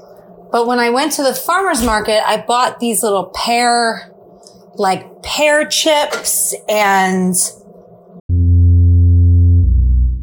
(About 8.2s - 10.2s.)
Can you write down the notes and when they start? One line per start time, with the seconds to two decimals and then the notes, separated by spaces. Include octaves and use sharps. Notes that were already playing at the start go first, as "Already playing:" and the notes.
8.29 F2
9.63 B1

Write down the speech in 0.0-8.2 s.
But when I went to the farmer's market, I bought these little pear, like pear chips and